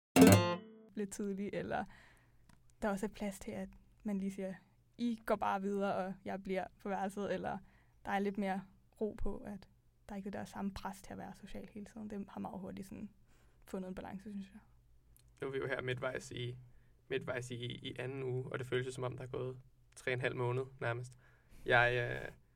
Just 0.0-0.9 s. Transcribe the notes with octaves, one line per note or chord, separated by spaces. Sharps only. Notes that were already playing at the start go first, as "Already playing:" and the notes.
F2
A3
G2
F3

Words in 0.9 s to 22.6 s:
lidt tidligt, eller der er også et plads til, at man lige siger, I går bare videre, og jeg bliver på værelset, eller der er lidt mere ro på, at der er ikke det der samme pres til at være social hele tiden. Det har meget hurtigt sådan fundet en balance, synes jeg. Nu er vi jo her midtvejs i, midtvejs i, i anden uge, og det føles som om, der er gået tre og en halv måned nærmest. Jeg, øh,